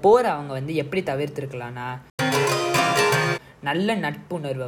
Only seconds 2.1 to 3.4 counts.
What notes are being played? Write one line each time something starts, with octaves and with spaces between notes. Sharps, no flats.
D#3 C4 C#4
C#3 D4 A4 B4
F4 A#4 D#5
E3 G3 C#4 F5
G#3 A#4 A5
D#3 F3